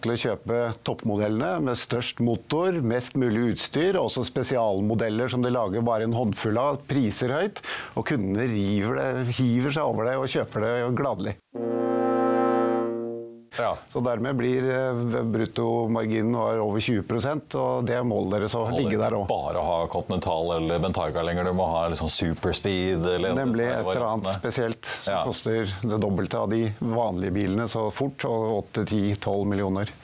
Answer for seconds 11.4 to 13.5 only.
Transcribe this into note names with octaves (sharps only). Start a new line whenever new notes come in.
A#2 C4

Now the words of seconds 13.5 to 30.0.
Ja. Så dermed blir eh, bruttomarginen over 20% og det er målet deres å ligge der òg. Bare ha Continental eller Bentayga lenger. Du må ha sånn superspeed. Eller Nemlig et eller annet spesielt som Ja. koster det dobbelte av de vanlige bilene så fort, og 8-10-12 millioner.